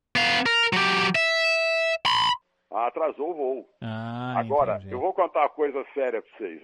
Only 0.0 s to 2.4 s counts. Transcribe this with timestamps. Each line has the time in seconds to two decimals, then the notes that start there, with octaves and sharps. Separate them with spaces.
0.16 B3 F5
0.46 A#4
0.73 F#3 G4
1.15 E5
2.06 B5 C6